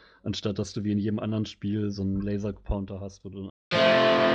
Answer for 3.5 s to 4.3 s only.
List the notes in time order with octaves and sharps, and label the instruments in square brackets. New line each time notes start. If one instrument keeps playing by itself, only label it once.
[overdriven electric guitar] F3 A3